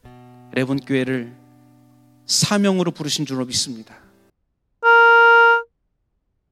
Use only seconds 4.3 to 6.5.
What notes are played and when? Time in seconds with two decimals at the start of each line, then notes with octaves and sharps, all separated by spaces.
4.84 A#4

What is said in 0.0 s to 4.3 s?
레본 교회를 사명으로 부르신 줄로 믿습니다.